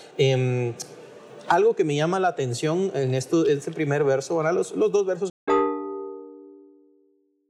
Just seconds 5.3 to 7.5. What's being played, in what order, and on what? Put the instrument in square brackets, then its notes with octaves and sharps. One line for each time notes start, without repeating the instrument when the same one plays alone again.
[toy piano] D4 G4 A#4 F5 A5 D#6